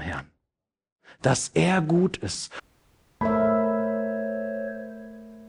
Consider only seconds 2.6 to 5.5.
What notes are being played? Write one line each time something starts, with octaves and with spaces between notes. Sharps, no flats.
A3 A#4 C5 C#5 E5 B5